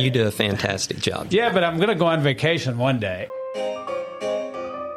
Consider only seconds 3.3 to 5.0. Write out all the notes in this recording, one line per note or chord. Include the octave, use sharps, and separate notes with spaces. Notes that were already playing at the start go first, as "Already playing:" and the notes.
Already playing: C5 C6
G#3 C4 D#4
D6
F3 C#5 C#6
G#3 C4 D#4
F2 D6
D#6
D5 D6